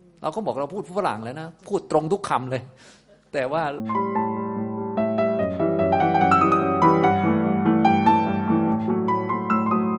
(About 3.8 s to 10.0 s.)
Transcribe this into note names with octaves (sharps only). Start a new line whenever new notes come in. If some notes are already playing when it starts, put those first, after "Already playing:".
Already playing: A2
C6
G3 B5
A2 A5
G3
A2
G3
A2 E5
G3 E5
F#2 D#5
E3 G3 E5
F#2 E5
G5
E3 G3 F#5
G5
F#2 F#5
E6
E3 G3 D#6
D#6
F#2
E3 G3 B5
G2 F#5
E3 A3
G2
E3 A3
G2 G5
E3 A3 A5
G2
E3 A3
A2
F#3 A3
A2 B5
F#3 A3 C6
A2 E6
C6
F#3 A3 D#6